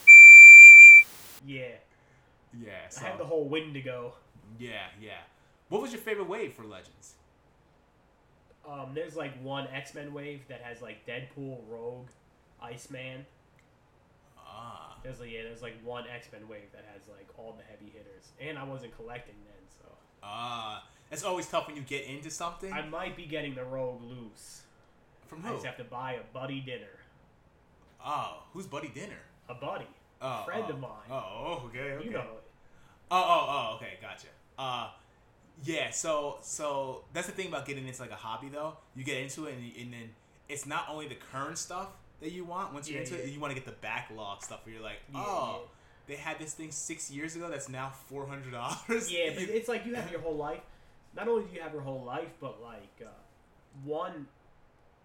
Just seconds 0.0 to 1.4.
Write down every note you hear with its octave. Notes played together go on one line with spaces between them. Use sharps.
D7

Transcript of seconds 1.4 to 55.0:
Yeah, Yeah. So, I have the whole Wendigo. yeah, yeah. What was your favorite wave for Legends? Um, there's like one X Men wave that has like Deadpool, Rogue, Iceman. Ah. There's like yeah, there's like one X Men wave that has like all the heavy hitters, and I wasn't collecting then, so Ah. That's always tough when you get into something. I might be getting the Rogue loose. From I who? just have to buy a buddy dinner. Oh, who's Buddy Dinner? A buddy, Oh, friend oh. of mine. Oh, okay, okay. You know, Oh, oh, oh, okay, gotcha. Uh, yeah. So, so that's the thing about getting into like a hobby, though. You get into it, and, and then it's not only the current stuff that you want. Once you're Yeah, into yeah. it, you want to get the backlog stuff where you're like, oh, they had this thing six years ago that's now four hundred dollars. yeah, but it's like you have your whole life. Not only do you have your whole life, but like uh, one